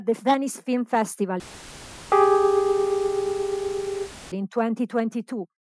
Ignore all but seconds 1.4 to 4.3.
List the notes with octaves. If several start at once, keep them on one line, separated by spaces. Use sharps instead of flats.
G4 G#4